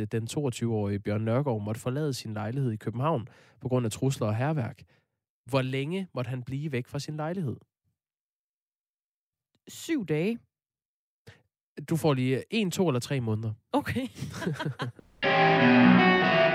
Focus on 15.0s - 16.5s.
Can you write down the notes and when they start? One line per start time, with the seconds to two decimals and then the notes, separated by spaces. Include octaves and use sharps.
15.24 C#4 G4
15.61 B2
15.83 F#2
15.99 F#4
16.22 D#3 E5